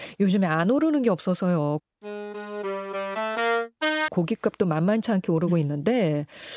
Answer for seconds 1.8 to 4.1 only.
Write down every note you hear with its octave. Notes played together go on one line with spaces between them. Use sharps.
G#3
G#3
G3
G3
A3
A#3
D#4